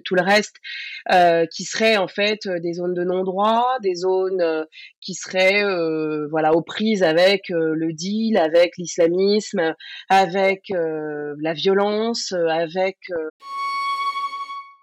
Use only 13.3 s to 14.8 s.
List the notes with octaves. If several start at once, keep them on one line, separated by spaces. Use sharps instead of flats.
C#6